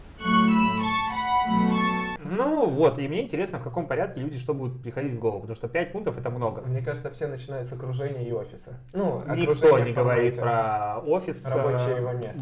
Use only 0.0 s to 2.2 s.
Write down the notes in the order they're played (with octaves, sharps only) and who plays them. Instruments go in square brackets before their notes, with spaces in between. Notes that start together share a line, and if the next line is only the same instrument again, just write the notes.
[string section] A2 F#3 A3 C#6 F#6
B5 E6
A5 C#6
F#5 B5
B2 F#3 A3
A5 C#6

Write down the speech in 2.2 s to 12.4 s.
Ну вот, и мне интересно, в каком порядке люди что будут приходить в голову, потому что 5 пунктов это много. Мне кажется, все начинают с окружения и офиса. Ну, Никто не говорит про офис. э, рабочего места.